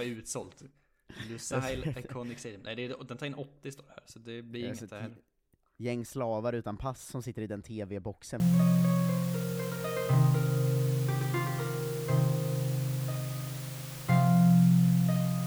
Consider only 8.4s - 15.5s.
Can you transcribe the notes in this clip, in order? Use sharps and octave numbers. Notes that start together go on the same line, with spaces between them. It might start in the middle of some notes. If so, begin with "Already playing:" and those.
Already playing: C3 F3
C#5
D#5
C#5
C5
A#4
C5
A#4
D#5
C5
C3 D#3
A#4
G4
G4
F4
G4
A#4
C3 D#3 C5
D#5
C3 F3 F5
D#5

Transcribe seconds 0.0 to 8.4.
utsålt. Lusail Iconic Stadium. Nej, det är, den tar in 80 står det här, så det blir inget där. Gäng slavar utan pass som sitter i den TV-boxen